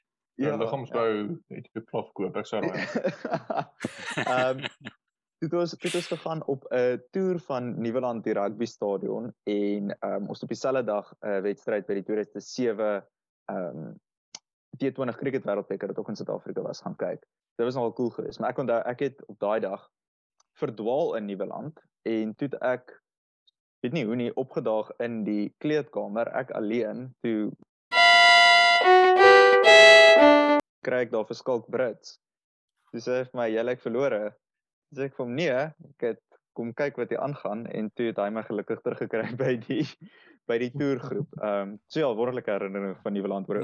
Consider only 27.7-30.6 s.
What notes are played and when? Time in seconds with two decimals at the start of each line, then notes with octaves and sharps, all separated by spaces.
27.94 F5 B5
28.83 F#4
29.18 G4 B4
29.64 G#4 E5
30.18 D4